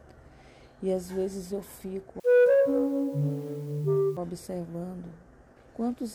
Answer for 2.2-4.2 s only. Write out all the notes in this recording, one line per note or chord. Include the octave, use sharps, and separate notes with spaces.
B4
C#5
C#4
D3
G4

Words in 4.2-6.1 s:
observando quantos